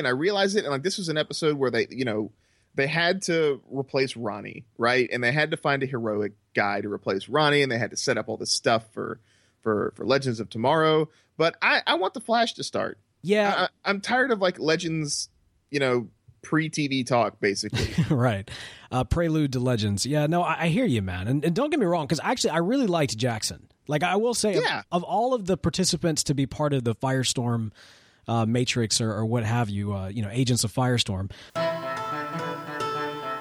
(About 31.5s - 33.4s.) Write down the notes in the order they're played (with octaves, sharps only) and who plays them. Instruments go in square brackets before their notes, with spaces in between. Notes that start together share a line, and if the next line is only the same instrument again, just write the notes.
[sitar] C3 E3 [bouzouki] E4
[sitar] C3
[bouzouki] A4
[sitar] D3
E3
[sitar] D3 [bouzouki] B4
[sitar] D3
[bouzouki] A4
[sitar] D3
C3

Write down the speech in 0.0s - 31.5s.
and I realize it. And like, this was an episode where they, you know, they had to replace Ronnie, right? And they had to find a heroic guy to replace Ronnie, and they had to set up all this stuff for for for Legends of Tomorrow. But I, I want the Flash to start. yeah, I, I'm tired of like Legends, you know, pre TV talk, basically. right. Uh, Prelude to Legends. Yeah, no, I, I hear you, man. And, and don't get me wrong, because actually, I really liked Jackson. Like, I will say, of- Yeah. of, all of the participants to be part of the Firestorm uh, Matrix or, or what have you, uh, you know, Agents of Firestorm,